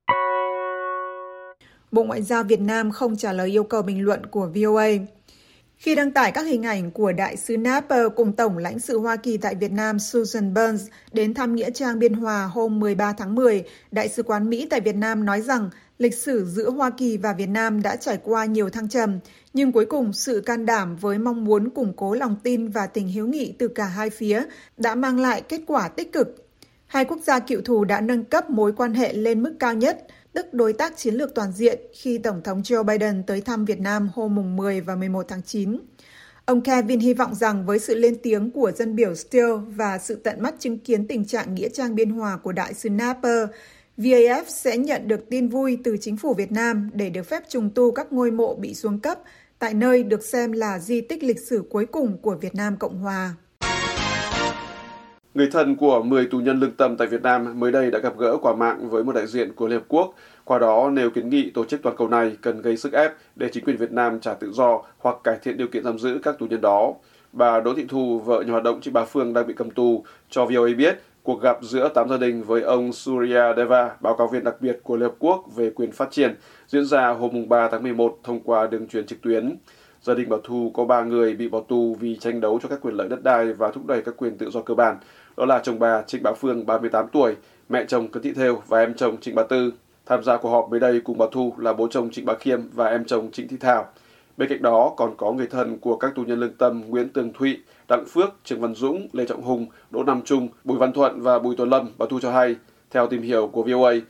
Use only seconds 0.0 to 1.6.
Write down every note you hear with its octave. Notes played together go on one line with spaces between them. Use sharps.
F#4 C#5 B5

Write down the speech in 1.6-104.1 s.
Bộ Ngoại giao Việt Nam không trả lời yêu cầu bình luận của VOA. Khi đăng tải các hình ảnh của đại sứ Napper cùng Tổng lãnh sự Hoa Kỳ tại Việt Nam Susan Burns đến thăm Nghĩa trang Biên Hòa hôm 13 tháng 10, Đại sứ quán Mỹ tại Việt Nam nói rằng lịch sử giữa Hoa Kỳ và Việt Nam đã trải qua nhiều thăng trầm, nhưng cuối cùng sự can đảm với mong muốn củng cố lòng tin và tình hiếu nghị từ cả hai phía đã mang lại kết quả tích cực. Hai quốc gia cựu thù đã nâng cấp mối quan hệ lên mức cao nhất– tức đối tác chiến lược toàn diện khi Tổng thống Joe Biden tới thăm Việt Nam hôm 10 và 11 tháng 9. Ông Kevin hy vọng rằng với sự lên tiếng của dân biểu Steele và sự tận mắt chứng kiến tình trạng nghĩa trang biên hòa của đại sứ Napper, VAF sẽ nhận được tin vui từ chính phủ Việt Nam để được phép trùng tu các ngôi mộ bị xuống cấp tại nơi được xem là di tích lịch sử cuối cùng của Việt Nam Cộng Hòa. Người thân của 10 tù nhân lương tâm tại Việt Nam mới đây đã gặp gỡ qua mạng với một đại diện của Liên Hợp Quốc, qua đó nêu kiến nghị tổ chức toàn cầu này cần gây sức ép để chính quyền Việt Nam trả tự do hoặc cải thiện điều kiện giam giữ các tù nhân đó. Bà Đỗ Thị Thu, vợ nhà hoạt động Trịnh Bá Phương đang bị cầm tù, cho VOA biết cuộc gặp giữa tám gia đình với ông Surya Deva, báo cáo viên đặc biệt của Liên Hợp Quốc về quyền phát triển, diễn ra hôm 3 tháng 11 thông qua đường truyền trực tuyến. Gia đình bà Thu có ba người bị bỏ tù vì tranh đấu cho các quyền lợi đất đai và thúc đẩy các quyền tự do cơ bản. Đó là chồng bà Trịnh Bá Phương, 38 tuổi, mẹ chồng Cấn Thị Thêu và em chồng Trịnh Bá Tư. Tham gia cuộc họp mới đây cùng bà Thu là bố chồng Trịnh Bá Khiêm và em chồng Trịnh Thị Thảo. Bên cạnh đó còn có người thân của các tù nhân lương tâm Nguyễn Tường Thụy, Đặng Phước, Trương Văn Dũng, Lê Trọng Hùng, Đỗ Nam Trung, Bùi Văn Thuận và Bùi Tuấn Lâm, bà Thu cho hay. Theo tìm hiểu của VOA,